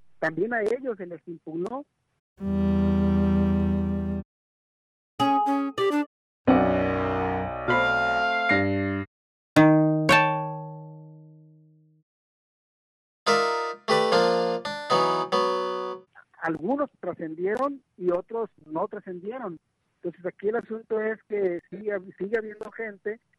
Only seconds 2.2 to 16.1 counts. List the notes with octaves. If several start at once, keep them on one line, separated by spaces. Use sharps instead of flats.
E2 G3
C#4 G#4
C#4
G4 D5
D4
B1 F#2 B3 C4 D4 D5 F#5
B2 A3 C4 C5 F5 B5
G2 A#6 C7
D#3
C#5 G5 A5
D#4 F4 A#4 D5 E5
A3 G4 B4 D5
F3 A#3 D4 F4
D4
E3 F#3 B3 D#4
F#3 B3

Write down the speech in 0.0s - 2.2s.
También a ellos se les impugnó,